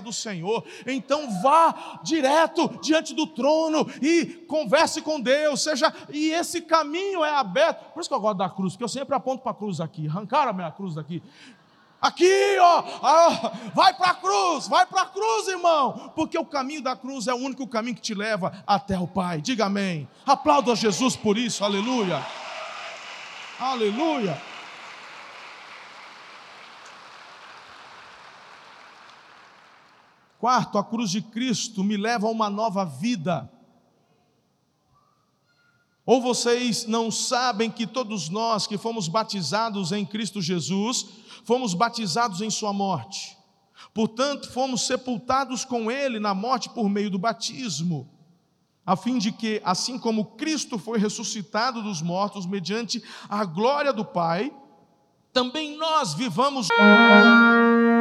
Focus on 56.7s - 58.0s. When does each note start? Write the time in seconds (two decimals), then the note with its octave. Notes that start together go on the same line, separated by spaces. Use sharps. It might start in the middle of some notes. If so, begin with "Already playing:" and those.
Already playing: A#4
56.79 G#3
56.95 A#3
57.09 G#3
57.22 A#3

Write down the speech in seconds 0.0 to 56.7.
do Senhor, então vá direto diante do trono e converse com Deus, seja, e esse caminho é aberto. Por isso que eu gosto da cruz, porque eu sempre aponto para a cruz aqui, arrancaram a minha cruz daqui. Aqui, ó, ó vai para a cruz, vai para a cruz, irmão, porque o caminho da cruz é o único caminho que te leva até o Pai. Diga amém. Aplauda a Jesus por isso, aleluia. Aleluia. Quarto, a cruz de Cristo me leva a uma nova vida. Ou vocês não sabem que todos nós que fomos batizados em Cristo Jesus, fomos batizados em Sua morte. Portanto, fomos sepultados com Ele na morte por meio do batismo, a fim de que, assim como Cristo foi ressuscitado dos mortos mediante a glória do Pai, também nós vivamos